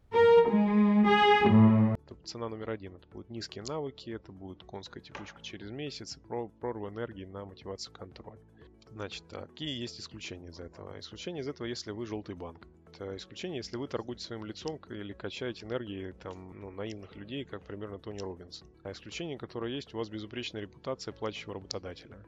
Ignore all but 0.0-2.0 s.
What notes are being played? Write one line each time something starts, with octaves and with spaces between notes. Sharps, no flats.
A#4
G#3
G#4
A2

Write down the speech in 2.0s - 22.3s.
Это цена номер один. Это будут низкие навыки, это будет конская текучка через месяц, прорва энергии на мотивацию контроль. Значит, какие есть исключения из этого? Исключение из этого, если вы желтый банк. Это исключение, если вы торгуете своим лицом или качаете энергии там, ну, наивных людей, как примерно Тони Робинсон. А исключение, которое есть, у вас безупречная репутация платящего работодателя.